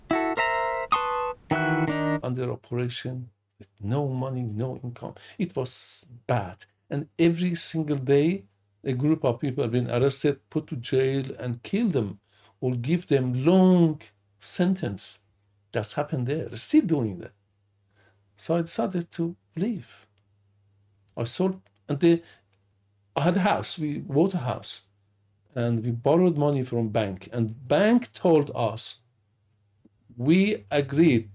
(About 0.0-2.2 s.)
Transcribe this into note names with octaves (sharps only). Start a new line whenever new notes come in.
E4 F#4 A4
A#4 C5 E5 A#5
B4 A5 C6 C#6 D#6
D#3 E3 E4 F#4 F#6
D#3 D4 D#4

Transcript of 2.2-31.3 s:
under operation with no money, no income. It was bad, and every single day a group of people have been arrested, put to jail, and kill them or give them long sentence. That's happened there. Still doing that. So I decided to leave. I sold, and they, I had a house. We bought a house, and we borrowed money from bank. And bank told us, we agreed